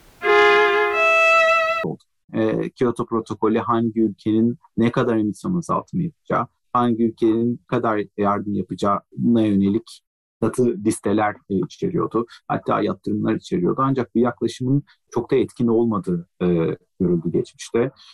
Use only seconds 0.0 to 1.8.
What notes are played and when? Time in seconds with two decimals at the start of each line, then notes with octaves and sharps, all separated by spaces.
0.24 F4 G#4
0.93 E5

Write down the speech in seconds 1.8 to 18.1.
olduk. E, Kyoto protokolü hangi ülkenin ne kadar emisyon azaltımı yapacağı, hangi ülkenin kadar yardım yapacağına yönelik katı listeler e, içeriyordu. Hatta yatırımlar içeriyordu. Ancak bu yaklaşımın çok da etkin olmadığı e, görüldü geçmişte.